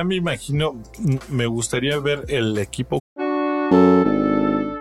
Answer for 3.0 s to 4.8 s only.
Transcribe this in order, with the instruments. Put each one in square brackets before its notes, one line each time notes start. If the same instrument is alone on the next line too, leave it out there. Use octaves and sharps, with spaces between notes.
[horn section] D4 F#4
[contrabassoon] F#2 [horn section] A4
[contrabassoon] G#1 [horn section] D4 A4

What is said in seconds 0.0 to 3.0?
me imagino, me gustaría ver el equipo